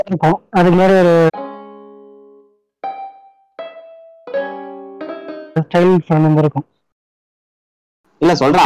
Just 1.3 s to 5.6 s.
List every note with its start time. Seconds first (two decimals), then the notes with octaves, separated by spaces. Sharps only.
1.33 G#3 C#4 G#5
2.84 G5
3.59 E5
4.27 B4
4.34 G3 C#4 C#5
5.01 D#4
5.09 E4
5.28 D#4